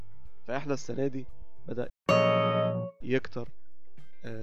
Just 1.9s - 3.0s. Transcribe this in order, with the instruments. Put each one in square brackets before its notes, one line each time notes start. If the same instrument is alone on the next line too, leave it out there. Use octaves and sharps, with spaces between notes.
[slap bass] A#2 F3 F#3 [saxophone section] C#3 A4 D#5 [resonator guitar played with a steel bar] C#5